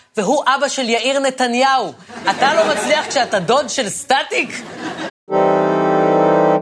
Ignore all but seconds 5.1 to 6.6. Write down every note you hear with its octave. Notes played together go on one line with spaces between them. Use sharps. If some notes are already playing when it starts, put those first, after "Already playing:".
E3 G3 C4 D#4 G4 A4